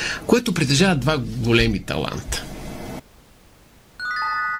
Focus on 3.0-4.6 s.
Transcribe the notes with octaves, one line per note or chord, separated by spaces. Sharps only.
F#6
D#6
B6
A6
A5